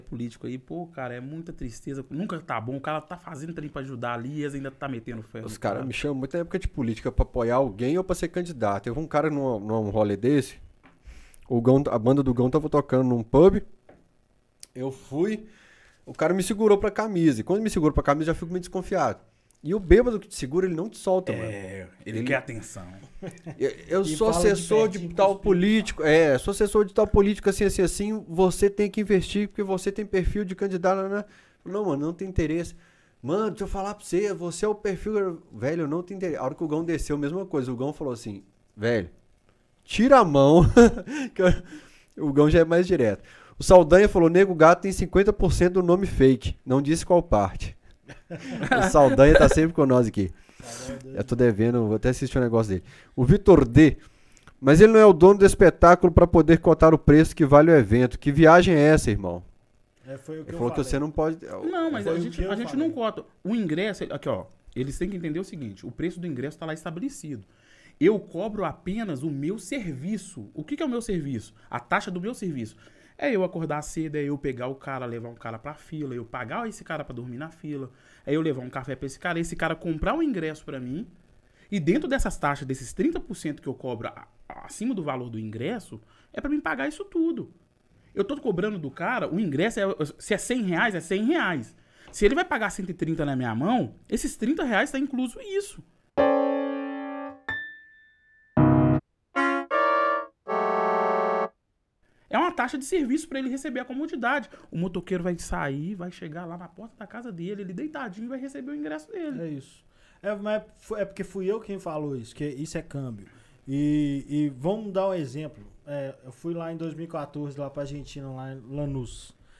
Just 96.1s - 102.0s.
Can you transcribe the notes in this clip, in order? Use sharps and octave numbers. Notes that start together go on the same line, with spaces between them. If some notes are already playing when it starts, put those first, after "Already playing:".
C#4 A4 C5 D5 G5
A6
C#2 G#2 B2 D#3
C#4 F4
D#4 E4 A#4 C#5 D5
F#3 G#3 A3 G4 A4 C#5